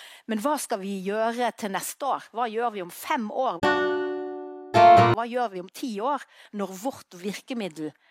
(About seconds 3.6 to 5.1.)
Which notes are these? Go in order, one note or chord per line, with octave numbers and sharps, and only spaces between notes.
D4 F#4
A3 A#3 F4 A4
A#2 A#3 B3